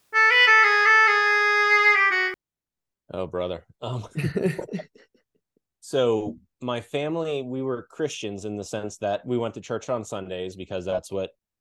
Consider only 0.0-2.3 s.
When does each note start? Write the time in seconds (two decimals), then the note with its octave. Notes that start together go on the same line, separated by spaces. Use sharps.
0.14 A4
0.31 B4
0.47 A4
0.64 G#4
0.85 A4
1.07 G#4
1.95 G4
2.11 F#4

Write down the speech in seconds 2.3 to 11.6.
Oh brother. Um so my family we were christians in the sense that we went to church on sundays because that's what